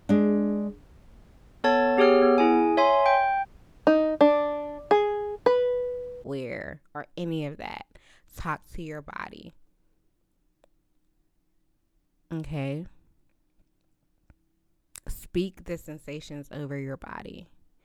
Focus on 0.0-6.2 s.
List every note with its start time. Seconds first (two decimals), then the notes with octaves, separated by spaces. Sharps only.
0.09 G#3 D4
1.64 B3 A4 C#5 A5 G#6 A6
1.97 B3 G4 G#4 C#5 F6
2.22 B3
2.38 E4 G#4 G#5
2.77 C#5 E5 G#5 C6
3.06 G5 G6
3.87 D#4
4.21 D4
4.91 G#4
5.46 B4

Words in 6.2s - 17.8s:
where or any of that. Talk to your body. Okay. Speak the sensations over your body.